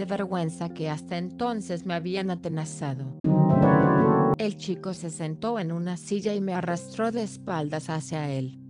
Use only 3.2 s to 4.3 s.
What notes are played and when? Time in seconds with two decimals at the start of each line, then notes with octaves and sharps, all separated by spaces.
3.24 D3 D#3 F#3 C4 D#4
3.49 C#3 A3 D#4 C5 E5
3.62 E4 B4 C#5 D5 F#5
3.80 E4 F#4 C5 C#5
3.98 A#3 C4 F#4 A4